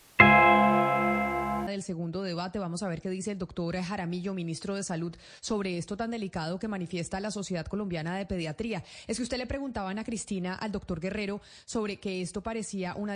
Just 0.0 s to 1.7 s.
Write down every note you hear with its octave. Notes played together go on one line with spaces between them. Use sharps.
C#2 C5 E5 G#5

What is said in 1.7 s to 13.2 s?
del segundo debate. Vamos a ver qué dice el doctor Jaramillo, ministro de Salud, sobre esto tan delicado que manifiesta la Sociedad Colombiana de Pediatría. Es que usted le preguntaba a Cristina, al doctor Guerrero, sobre que esto parecía una